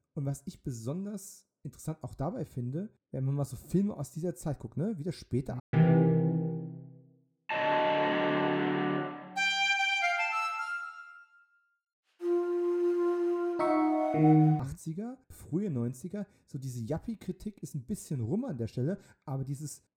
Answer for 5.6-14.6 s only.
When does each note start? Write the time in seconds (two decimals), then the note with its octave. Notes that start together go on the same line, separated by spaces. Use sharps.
5.73 C3 D#3 E3
7.51 D3 F#3 D#5 A5
9.36 G5
9.78 G5
10.02 F5
10.18 A5
10.31 E6
10.59 F6
12.21 F4
13.59 D#4 E5 F#5 C#6
14.14 D#3